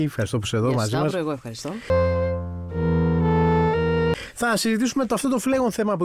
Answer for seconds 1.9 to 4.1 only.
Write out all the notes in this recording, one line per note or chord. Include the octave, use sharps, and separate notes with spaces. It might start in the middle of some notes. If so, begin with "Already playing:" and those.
Already playing: F2 C5
E2 A#4
A4
E2 A#4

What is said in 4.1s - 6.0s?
Θα συζητήσουμε το αυτό το φλέγον θέμα που